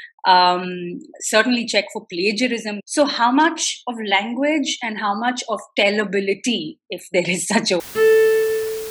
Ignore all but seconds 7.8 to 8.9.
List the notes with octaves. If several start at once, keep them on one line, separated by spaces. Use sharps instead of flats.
A4